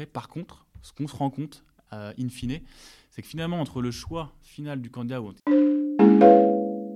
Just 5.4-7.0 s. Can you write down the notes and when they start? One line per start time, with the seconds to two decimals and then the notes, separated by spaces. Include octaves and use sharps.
5.47 D4 C5
5.99 G#3 A#3 C#4 E4 G#4
6.21 E4 G#4 B4 C#5 F5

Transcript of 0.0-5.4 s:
Par contre, ce qu'on se rend compte, euh, in fine, c'est que finalement, entre le choix final du candidat,